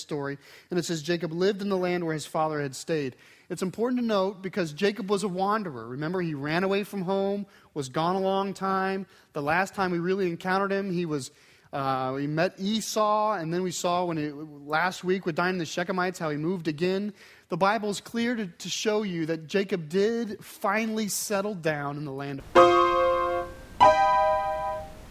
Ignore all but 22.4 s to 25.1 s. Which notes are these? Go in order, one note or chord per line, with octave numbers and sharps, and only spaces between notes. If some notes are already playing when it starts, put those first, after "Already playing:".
F4 C5 C#6 D#6
D#5 G5 B5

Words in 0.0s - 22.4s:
story. And it says, Jacob lived in the land where his father had stayed. It's important to note because Jacob was a wanderer. Remember, he ran away from home, was gone a long time. The last time we really encountered him, he was uh, we met Esau, and then we saw when he, last week with Dinah the Shechemites how he moved again. The Bible is clear to, to show you that Jacob did finally settle down in the land